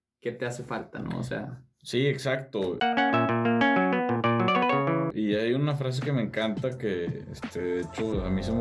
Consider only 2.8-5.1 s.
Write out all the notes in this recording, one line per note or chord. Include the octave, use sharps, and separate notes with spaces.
A#3 F#5
C#4 F#5
A#2 E5
A#2
A#3
C#4
F#3
B3
A#2
A#2 D5
F#3
D5
B3 C#5
B4
C#3 C#5
E3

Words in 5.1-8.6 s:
Y hay una frase que me encanta que, este, de hecho, a mí se me